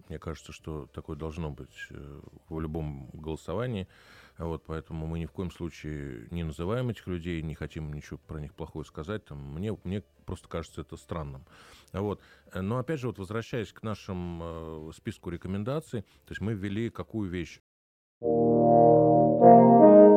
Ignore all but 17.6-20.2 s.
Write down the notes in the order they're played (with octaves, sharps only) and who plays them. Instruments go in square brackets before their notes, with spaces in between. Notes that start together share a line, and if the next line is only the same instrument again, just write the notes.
[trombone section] D#2 A#2
[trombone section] C3 F3 [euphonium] A#3
[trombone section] G#3 [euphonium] D#4